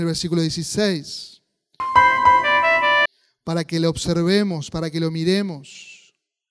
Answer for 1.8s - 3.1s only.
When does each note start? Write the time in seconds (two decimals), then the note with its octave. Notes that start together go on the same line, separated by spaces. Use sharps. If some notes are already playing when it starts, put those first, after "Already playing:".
Already playing: C6
1.96 C5 B5
2.24 C5 B5
2.44 D5
2.63 E5
2.83 D5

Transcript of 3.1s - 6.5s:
para que lo observemos, para que lo miremos,